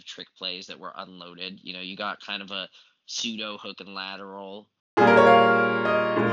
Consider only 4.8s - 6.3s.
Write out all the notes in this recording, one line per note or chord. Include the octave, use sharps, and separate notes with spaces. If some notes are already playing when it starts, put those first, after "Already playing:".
A#2 G3 A#3 G#4
A#4
C#5
F5
D#5
A#2 G#3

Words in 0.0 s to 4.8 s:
trick plays that were unloaded. You know, you got kind of a pseudo hook and lateral